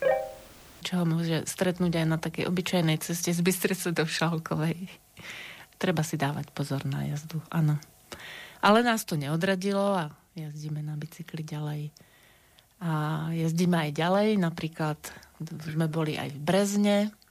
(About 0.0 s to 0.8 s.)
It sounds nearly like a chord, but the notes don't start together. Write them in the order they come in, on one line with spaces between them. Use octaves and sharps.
C#5 C5 D#5 G5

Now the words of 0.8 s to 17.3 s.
čo ho môže stretnúť aj na takej obyčajnej ceste z Bystrice do Šalkovej. Treba si dávať pozor na jazdu, áno. Ale nás to neodradilo a jazdíme na bicykli ďalej. A jazdíme aj ďalej, napríklad sme boli aj v Brezne,